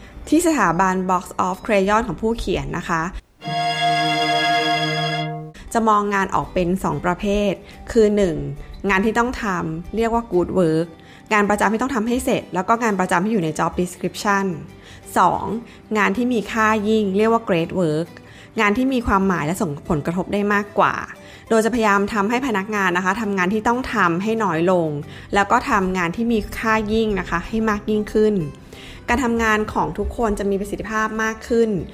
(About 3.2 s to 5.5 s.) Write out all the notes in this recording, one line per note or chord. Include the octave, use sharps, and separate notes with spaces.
D#3 F5 G#6